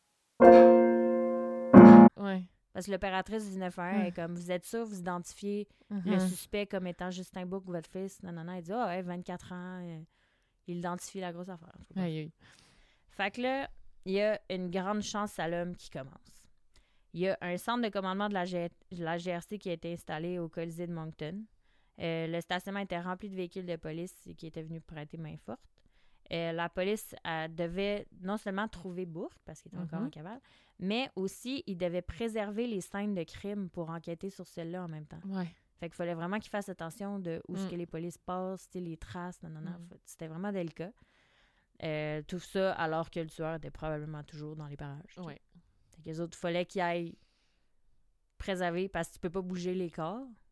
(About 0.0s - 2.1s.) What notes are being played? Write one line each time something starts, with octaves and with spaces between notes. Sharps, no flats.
A#3 F4 C5 F5
A#2 F3 G#3 C#4